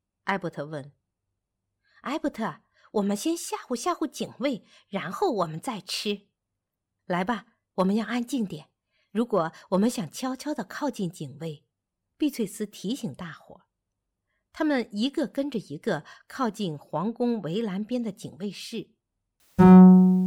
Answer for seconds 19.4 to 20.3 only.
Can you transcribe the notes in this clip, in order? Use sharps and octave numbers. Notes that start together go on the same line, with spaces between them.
F#3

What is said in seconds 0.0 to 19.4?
艾伯特问。艾伯特，我们先吓唬吓唬警卫，然后我们再吃。来吧。我们要安静点。如果我们想悄悄地靠近警卫，碧翠丝提醒大伙儿他们一个跟着一个靠近皇宫围栏边的警卫室，